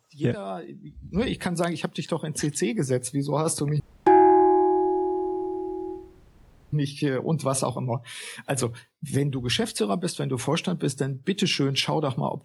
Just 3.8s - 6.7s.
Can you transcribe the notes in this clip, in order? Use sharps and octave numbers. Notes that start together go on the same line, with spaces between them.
E4 F#4 G#5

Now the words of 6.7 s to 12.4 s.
nicht und was auch immer. Also, wenn du Geschäftsführer bist, wenn du Vorstand bist, dann bitteschön schau doch mal, ob